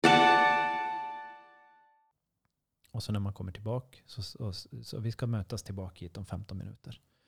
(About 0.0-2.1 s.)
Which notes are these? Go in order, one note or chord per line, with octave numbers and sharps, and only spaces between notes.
D5 F#5 A5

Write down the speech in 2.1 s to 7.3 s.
Och så när man kommer tillbaka, så, så, så vi ska mötas tillbaka hit om 15 minuter.